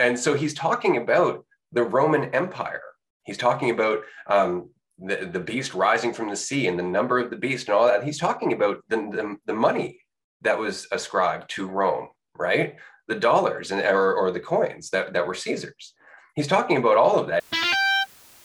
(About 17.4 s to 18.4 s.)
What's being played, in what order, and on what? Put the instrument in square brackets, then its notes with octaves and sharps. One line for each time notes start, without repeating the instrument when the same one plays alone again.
[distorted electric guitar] E4
F4
G5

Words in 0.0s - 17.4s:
And so he's talking about the Roman Empire. He's talking about um, the, the beast rising from the sea and the number of the beast and all that. He's talking about the, the, the money that was ascribed to Rome, right? The dollars and or, or the coins that, that were Caesar's. He's talking about all of that.